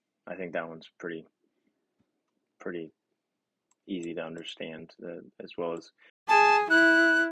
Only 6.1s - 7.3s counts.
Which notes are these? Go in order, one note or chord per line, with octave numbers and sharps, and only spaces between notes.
G#4 A5
E4 F#6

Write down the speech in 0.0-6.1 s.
I think that one's pretty, pretty easy to understand, uh, as well as